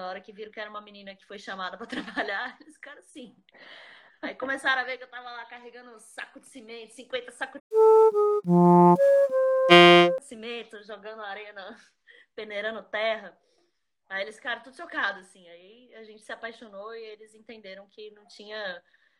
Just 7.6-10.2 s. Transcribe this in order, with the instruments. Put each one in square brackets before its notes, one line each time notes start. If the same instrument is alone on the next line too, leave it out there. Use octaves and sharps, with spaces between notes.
[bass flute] A4
G#4
F3
C#5
C5
[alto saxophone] F3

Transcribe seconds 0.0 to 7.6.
A hora que viram que era uma menina que foi chamada para trabalhar, eles ficaram assim. Aí começaram a ver que eu tava lá carregando um saco de cimento, 50 sacos